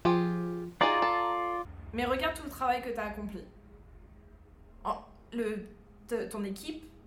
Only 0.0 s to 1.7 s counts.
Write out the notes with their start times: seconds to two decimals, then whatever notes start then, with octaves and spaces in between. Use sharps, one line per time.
0.05 F3 F4 G4 G#4
0.81 D#4 F4 F#4 G#4 D5 A#5
1.02 A4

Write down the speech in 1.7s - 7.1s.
mais regarde tout le travail que t'as accompli. Ton équipe